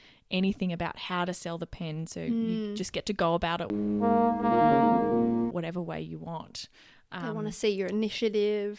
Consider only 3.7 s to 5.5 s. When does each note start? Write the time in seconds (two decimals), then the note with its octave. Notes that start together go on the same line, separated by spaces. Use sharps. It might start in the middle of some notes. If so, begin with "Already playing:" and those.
Already playing: G#2
4.02 A#3
4.41 G#2 A#3
4.51 A#2
4.61 D#3
4.71 C#3
4.81 G#2
4.92 F2
5.02 G#2
5.11 A#2